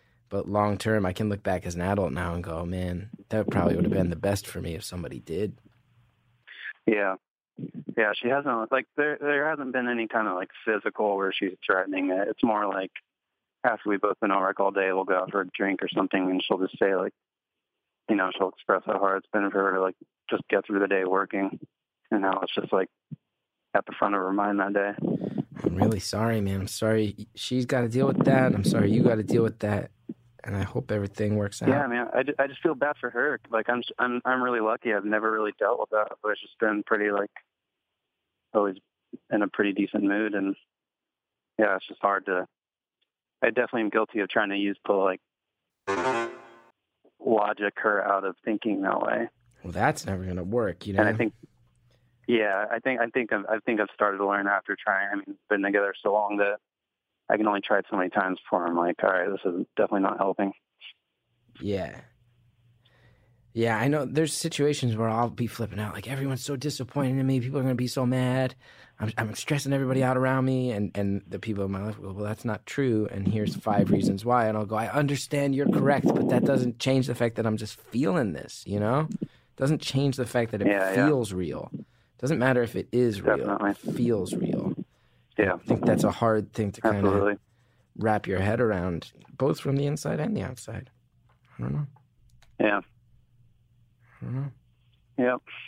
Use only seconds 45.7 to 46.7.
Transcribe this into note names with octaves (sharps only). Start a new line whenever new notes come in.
G2
F2
C3
A#2